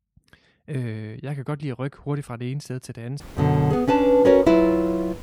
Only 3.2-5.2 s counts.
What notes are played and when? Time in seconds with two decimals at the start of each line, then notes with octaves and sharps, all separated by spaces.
3.37 F#2 B2 D3
3.70 B3 G#4
3.88 C#4 D4 B4 A5
4.25 C#4 F#4 A#4 B4 C#5
4.46 F#3 E4 F4 B4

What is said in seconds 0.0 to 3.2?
Øh, jeg kan godt lide at rykke hurtigt fra det ene sted til det andet